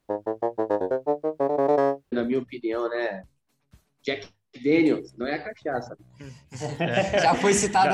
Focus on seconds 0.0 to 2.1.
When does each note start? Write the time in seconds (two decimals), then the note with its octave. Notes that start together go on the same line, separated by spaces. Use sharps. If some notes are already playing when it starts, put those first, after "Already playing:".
0.10 G#2
0.26 A2
0.42 A#2
0.58 A2
0.70 G#2
0.80 F#2
0.91 C3
1.07 D3
1.24 D#3
1.40 C#3
1.49 D3
1.58 C#3
1.68 D3
1.77 C#3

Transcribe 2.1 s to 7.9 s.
na minha opinião, né? Jack Daniels, não é a cachaça. já foi citado